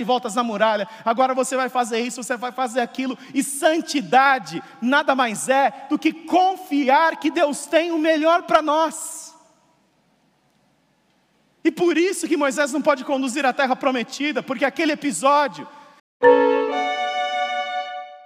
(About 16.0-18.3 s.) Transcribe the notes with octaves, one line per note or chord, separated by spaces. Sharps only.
C#4 A4 B4 A#5 A6
D5 F#5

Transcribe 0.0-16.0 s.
voltas na muralha, agora você vai fazer isso, você vai fazer aquilo, e santidade nada mais é do que confiar que Deus tem o melhor para nós. E por isso que Moisés não pode conduzir a terra prometida, porque aquele episódio,